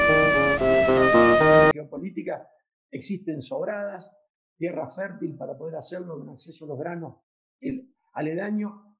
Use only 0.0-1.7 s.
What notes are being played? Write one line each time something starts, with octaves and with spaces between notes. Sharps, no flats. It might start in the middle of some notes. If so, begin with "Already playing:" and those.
Already playing: D5
D#3
C#3
C3 E5
C3
D#5
A#2
D#3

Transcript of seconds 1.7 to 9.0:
geopolíticas existen sobradas, tierra fértil para poder hacerlo con acceso a los granos el aledaño